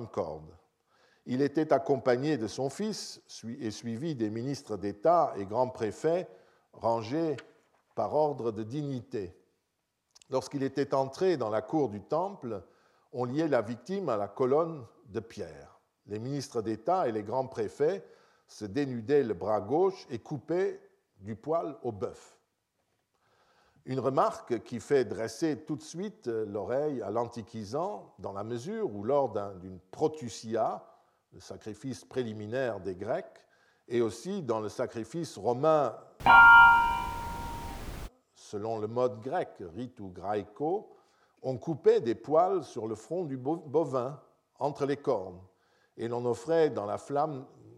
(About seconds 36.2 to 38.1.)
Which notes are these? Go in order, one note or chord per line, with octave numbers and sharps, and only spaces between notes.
G5 A#5 B5 C#6 F6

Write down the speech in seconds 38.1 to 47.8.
selon le mode grec, rite ou graïco, on coupait des poils sur le front du bovin, entre les cornes, et l'on offrait dans la flamme